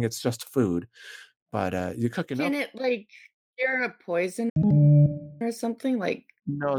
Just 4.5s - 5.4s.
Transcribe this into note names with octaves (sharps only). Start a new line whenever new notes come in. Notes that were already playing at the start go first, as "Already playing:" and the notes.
D#3
G#3
D3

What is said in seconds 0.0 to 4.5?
It's just food. But uh, you cook enough. Can it like cure a poison